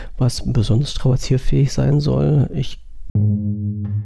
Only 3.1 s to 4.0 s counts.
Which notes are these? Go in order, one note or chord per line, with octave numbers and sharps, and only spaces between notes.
G#2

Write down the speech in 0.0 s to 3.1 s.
was besonders strapazierfähig sein soll. Ich